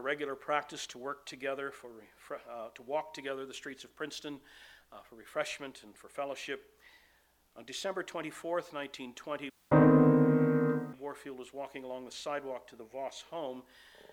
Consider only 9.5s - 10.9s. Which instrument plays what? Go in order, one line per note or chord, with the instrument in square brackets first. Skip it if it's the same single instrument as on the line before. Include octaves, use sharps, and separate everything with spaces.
[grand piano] D3 D#3 B3 C4 D#4